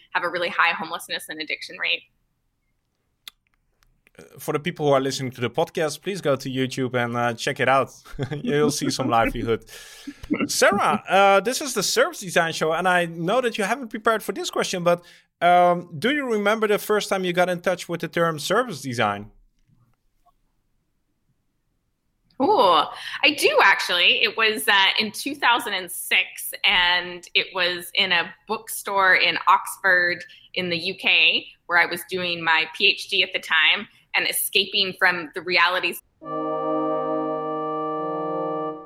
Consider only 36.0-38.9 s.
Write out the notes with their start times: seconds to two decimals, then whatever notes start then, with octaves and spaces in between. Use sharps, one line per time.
36.24 D#3 C4 D#4 D5
37.98 F3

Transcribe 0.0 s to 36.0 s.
have a really high homelessness and addiction rate for the people who are listening to the podcast, please go to YouTube and uh, check it out. You'll see some livelihood. Sarah, uh, this is the service design show, and I know that you haven't prepared for this question, but um, do you remember the first time you got in touch with the term service design? Oh, I do actually. It was uh, in 2006, and it was in a bookstore in Oxford in the UK, where I was doing my PhD at the time and escaping from the realities